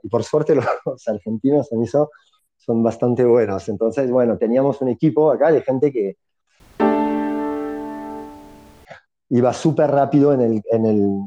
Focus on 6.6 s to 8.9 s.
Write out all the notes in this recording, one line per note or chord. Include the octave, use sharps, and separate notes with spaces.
A3 D4 G4 A4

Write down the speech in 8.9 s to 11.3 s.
iba súper rápido en el, en el,